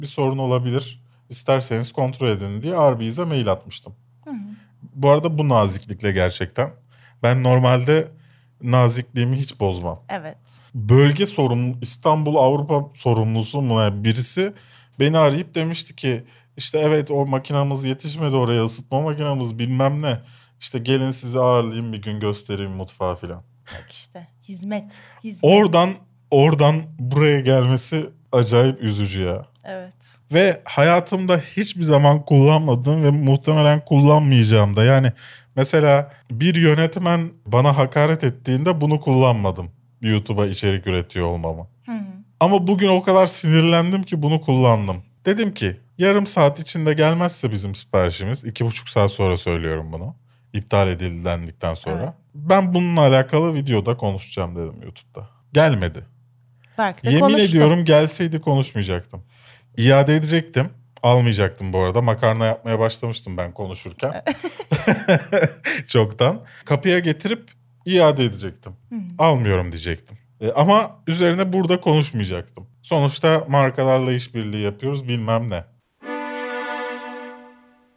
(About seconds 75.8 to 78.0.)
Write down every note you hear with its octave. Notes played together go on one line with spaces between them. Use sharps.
B3 D4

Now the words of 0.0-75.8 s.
Bir sorun olabilir. İsterseniz kontrol edin diye Arby's'e mail atmıştım. Bu arada bu naziklikle gerçekten. Ben normalde nazikliğimi hiç bozmam. Evet. Bölge sorumlu İstanbul Avrupa sorumlusu mu birisi beni arayıp demişti ki işte evet o makinamız yetişmedi oraya ısıtma makinamız bilmem ne. İşte gelin sizi ağırlayayım bir gün göstereyim mutfağı filan. Bak işte hizmet. hizmet. Oradan oradan buraya gelmesi acayip üzücü ya. Evet. Ve hayatımda hiçbir zaman kullanmadığım ve muhtemelen kullanmayacağım da. Yani mesela bir yönetmen bana hakaret ettiğinde bunu kullanmadım. YouTube'a içerik üretiyor olmamı. Hı hı. Ama bugün o kadar sinirlendim ki bunu kullandım. Dedim ki yarım saat içinde gelmezse bizim siparişimiz, iki buçuk saat sonra söylüyorum bunu. İptal edildendikten sonra. Evet. Ben bununla alakalı videoda konuşacağım dedim YouTube'da. Gelmedi. Belki de Yemin konuştum. ediyorum gelseydi konuşmayacaktım. İade edecektim. Almayacaktım bu arada. Makarna yapmaya başlamıştım ben konuşurken. Çoktan. Kapıya getirip iade edecektim. Almıyorum diyecektim. E, ama üzerine burada konuşmayacaktım. Sonuçta markalarla işbirliği yapıyoruz bilmem ne.